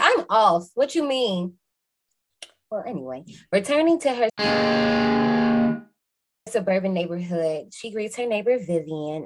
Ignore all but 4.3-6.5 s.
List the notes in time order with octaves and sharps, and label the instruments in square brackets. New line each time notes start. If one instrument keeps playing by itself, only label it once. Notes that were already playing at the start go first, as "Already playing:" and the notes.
[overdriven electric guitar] D#2 G#3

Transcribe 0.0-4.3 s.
I'm off. What you mean? Well, anyway, returning to her